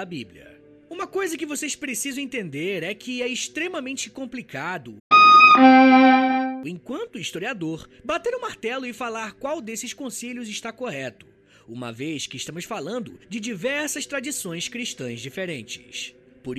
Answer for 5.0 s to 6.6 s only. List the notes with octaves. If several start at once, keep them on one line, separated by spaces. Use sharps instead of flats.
D#6
C4 G5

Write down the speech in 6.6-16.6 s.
enquanto historiador, bater o martelo e falar qual desses concílios está correto, uma vez que estamos falando de diversas tradições cristãs diferentes. Por